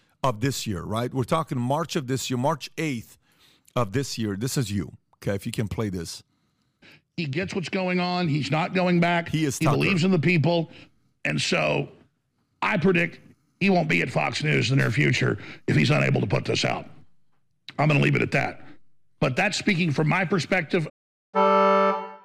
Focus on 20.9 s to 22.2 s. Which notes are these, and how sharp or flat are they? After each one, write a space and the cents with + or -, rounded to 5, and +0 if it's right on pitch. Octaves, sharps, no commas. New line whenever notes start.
G3 +0 A4 +0